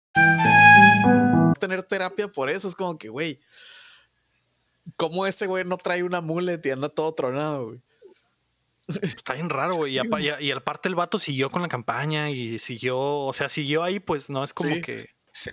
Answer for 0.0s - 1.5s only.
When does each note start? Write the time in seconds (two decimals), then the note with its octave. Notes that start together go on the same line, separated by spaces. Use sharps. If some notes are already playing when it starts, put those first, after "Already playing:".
0.15 E3 G5
0.39 A5
0.45 A2 G#5
0.75 G3
1.04 B3
1.33 E3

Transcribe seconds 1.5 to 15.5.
tener terapia por eso es como que, güey, ¿cómo ese güey no trae una mulet y anda todo tronado, güey? Está bien raro, güey. Y, aparte el vato siguió con la campaña y siguió, o sea, siguió ahí, pues no es como que. Se